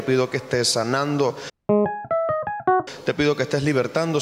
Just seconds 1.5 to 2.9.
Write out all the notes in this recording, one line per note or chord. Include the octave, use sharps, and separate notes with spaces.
G#3
G#5
E5
D#5
G#5
F#4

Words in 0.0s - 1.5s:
pido que estés sanando,